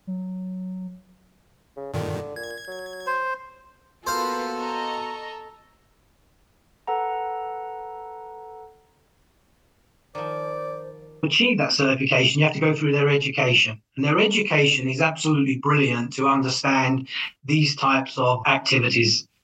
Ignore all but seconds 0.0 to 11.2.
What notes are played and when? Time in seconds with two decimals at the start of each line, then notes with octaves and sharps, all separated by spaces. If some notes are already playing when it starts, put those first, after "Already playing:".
0.07 F#3
1.77 C#3
1.94 G2 A#2 D3 D#3
2.36 A#2 G#6
2.68 F#3
3.07 C5
4.07 A#3 B3 F4 F#4 A4 B4 C5 F5
4.58 D#5 A#5 C#6
6.87 A4 B4 F#5 A#5
10.15 D#3 F3 C5 D5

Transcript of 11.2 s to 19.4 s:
achieve that certification, you have to go through their education. And their education is absolutely brilliant to understand these types of activities